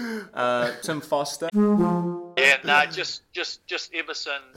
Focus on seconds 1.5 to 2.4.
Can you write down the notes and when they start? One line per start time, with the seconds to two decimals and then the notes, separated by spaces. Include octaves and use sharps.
1.53 G#3
1.77 F3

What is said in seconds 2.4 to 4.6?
Yeah, no, just just just Ebbesen,